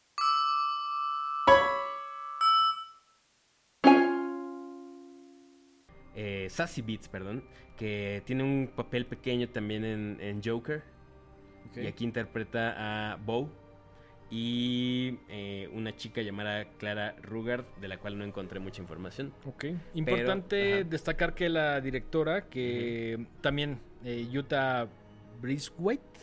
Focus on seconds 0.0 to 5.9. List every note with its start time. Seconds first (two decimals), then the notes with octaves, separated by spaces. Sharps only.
0.18 D6 E6
1.47 C#5 B5
2.41 E6
3.84 C#4 F4 G#5